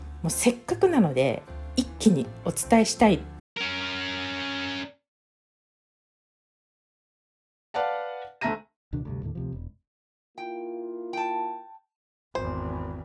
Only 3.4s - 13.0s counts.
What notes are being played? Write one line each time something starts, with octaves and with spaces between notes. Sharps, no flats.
C#4 A#4
B4 D5 F5 F#5 A5
D2 A3 E5 A#5 A#6 D#7
C#2 B2 D#3 D4
D2 G2 C3
D#2 A2 D3
D2 C3 F3
E1
A#3 E4 F4 G5
G5 A5
G#1 E2 C5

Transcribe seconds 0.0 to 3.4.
もうせっかくなので一気にお伝えしたい